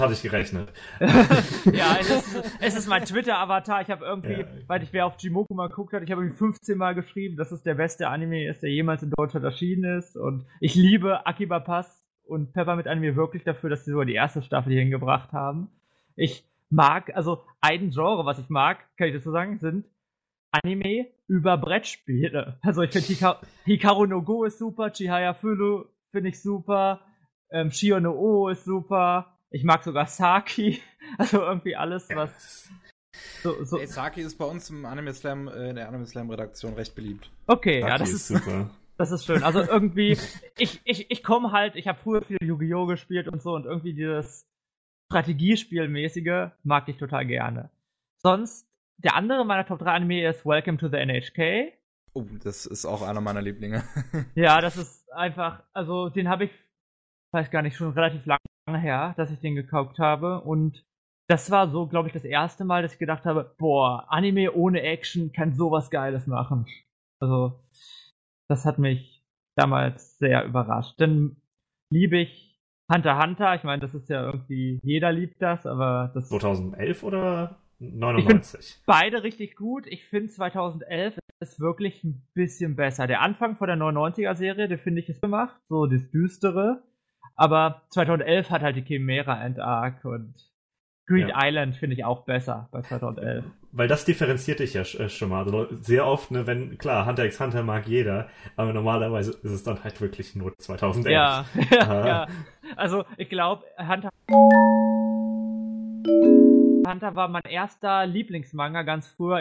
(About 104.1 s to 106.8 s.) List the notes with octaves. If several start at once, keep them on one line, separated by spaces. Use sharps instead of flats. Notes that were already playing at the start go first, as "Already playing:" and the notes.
A3 C#5 G#5
A#5 A6
E4 D5
B3 C#4 G#4